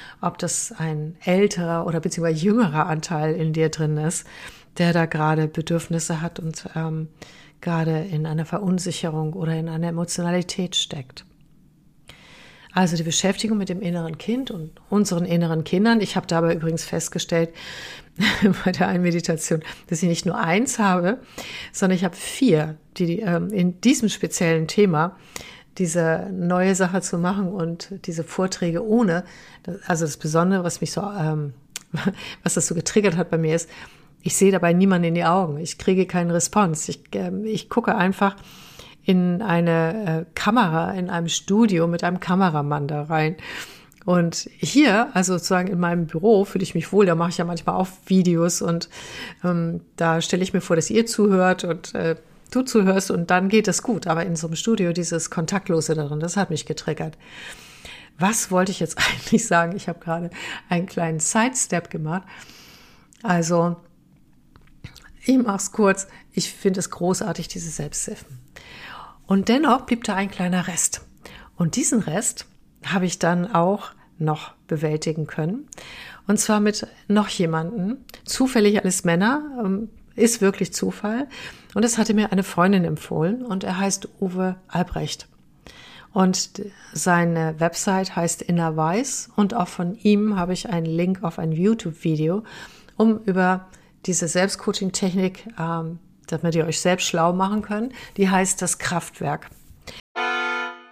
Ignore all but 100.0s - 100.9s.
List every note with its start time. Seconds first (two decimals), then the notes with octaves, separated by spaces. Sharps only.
100.16 B3 F4 A4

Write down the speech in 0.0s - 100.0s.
ob das ein älterer oder beziehungsweise jüngerer Anteil in dir drin ist, der da gerade Bedürfnisse hat und ähm, gerade in einer Verunsicherung oder in einer Emotionalität steckt. Also die Beschäftigung mit dem inneren Kind und unseren inneren Kindern. Ich habe dabei übrigens festgestellt bei der einen Meditation, dass ich nicht nur eins habe, sondern ich habe vier, die ähm, in diesem speziellen Thema diese neue Sache zu machen und diese Vorträge ohne, also das Besondere, was mich so, ähm, was das so getriggert hat bei mir ist, ich sehe dabei niemanden in die Augen. Ich kriege keinen Response. Ich, äh, ich gucke einfach in eine äh, Kamera, in einem Studio mit einem Kameramann da rein. Und hier, also sozusagen in meinem Büro, fühle ich mich wohl. Da mache ich ja manchmal auch Videos und ähm, da stelle ich mir vor, dass ihr zuhört und äh, du zuhörst und dann geht es gut. Aber in so einem Studio dieses Kontaktlose darin, das hat mich getriggert. Was wollte ich jetzt eigentlich sagen? Ich habe gerade einen kleinen Sidestep gemacht. Also ich mach's kurz. Ich finde es großartig, diese Selbsthilfen. Und dennoch blieb da ein kleiner Rest. Und diesen Rest habe ich dann auch noch bewältigen können. Und zwar mit noch jemanden, zufällig alles Männer, ähm, ist wirklich Zufall. Und es hatte mir eine Freundin empfohlen und er heißt Uwe Albrecht. Und seine Website heißt Inner Weiß und auch von ihm habe ich einen Link auf ein YouTube-Video, um über diese Selbstcoaching-Technik, ähm, damit ihr euch selbst schlau machen könnt, die heißt das Kraftwerk.